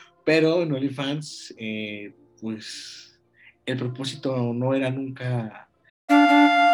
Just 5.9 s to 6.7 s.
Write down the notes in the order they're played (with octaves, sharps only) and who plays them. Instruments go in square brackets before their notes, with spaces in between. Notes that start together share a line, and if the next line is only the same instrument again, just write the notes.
[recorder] D4 [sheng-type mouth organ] F5
[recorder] D4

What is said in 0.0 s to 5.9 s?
pero en OnlyFans, eh, pues el propósito no era nunca